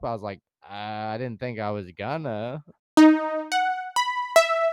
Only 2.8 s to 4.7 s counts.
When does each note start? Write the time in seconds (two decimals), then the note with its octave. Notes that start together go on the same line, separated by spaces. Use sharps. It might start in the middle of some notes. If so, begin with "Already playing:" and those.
2.97 D#4
3.52 F#5
3.96 B5
4.36 E5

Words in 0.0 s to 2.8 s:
I was like, uh, I didn't think I was gonna.